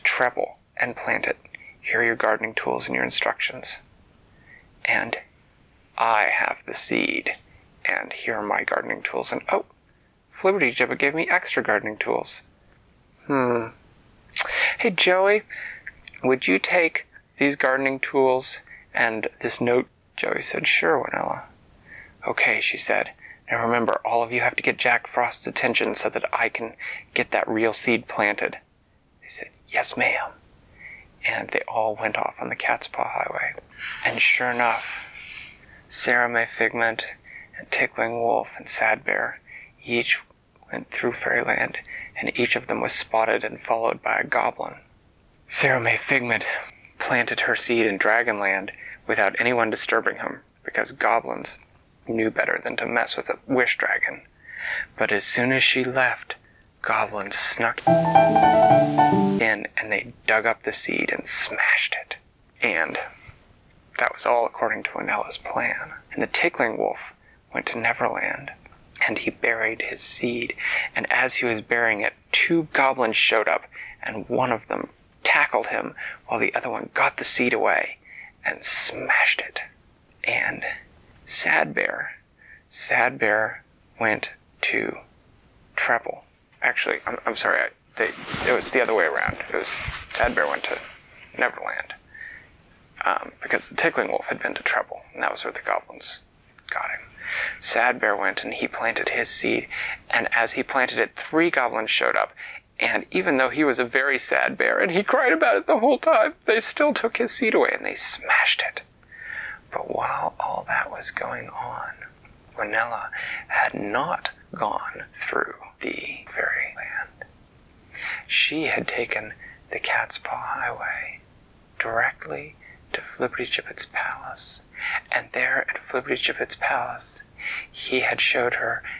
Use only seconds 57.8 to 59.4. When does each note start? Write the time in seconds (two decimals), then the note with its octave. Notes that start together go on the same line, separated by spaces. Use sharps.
57.87 E3 E5 G5
58.05 A5
58.15 E5 G5
58.29 A3
58.35 G5
58.42 F#5 A5
58.53 E5
58.62 F#5
58.70 D3 E5 G5
58.98 F#5 A5
59.12 G3